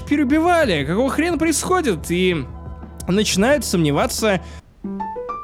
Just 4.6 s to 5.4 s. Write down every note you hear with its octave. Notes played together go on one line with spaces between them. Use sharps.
G3
A5
B4
D6